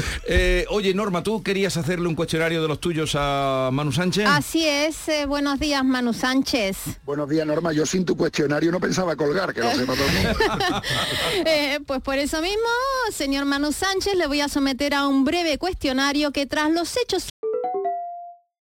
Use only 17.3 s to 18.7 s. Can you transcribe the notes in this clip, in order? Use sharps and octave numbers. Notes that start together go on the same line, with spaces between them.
A4
B4
F#5
G4
F5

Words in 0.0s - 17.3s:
Eh, oye, Norma, ¿tú querías hacerle un cuestionario de los tuyos a Manu Sánchez? Así es, eh, buenos días Manu Sánchez. Buenos días, Norma. Yo sin tu cuestionario no pensaba colgar, que lo sepa todo el mundo. Eh, pues por eso mismo, señor Manu Sánchez, le voy a someter a un breve cuestionario que tras los hechos